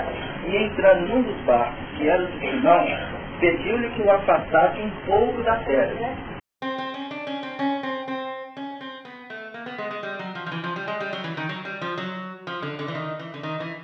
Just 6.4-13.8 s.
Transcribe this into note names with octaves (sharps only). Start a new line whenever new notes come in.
C4
C4
C#4
D4
C#4
C4
C#4
C4
C4
C#4
C4
B3
A3
A#3
B3
G#3
G#3
G3
F#3
F3
F3
E3
F3
G3
G#3
G3
F#3
E3
D#3
F#3
G3
F3
F#3
F3
D3
D3
E3
D#3
E3
D3
D#3
E3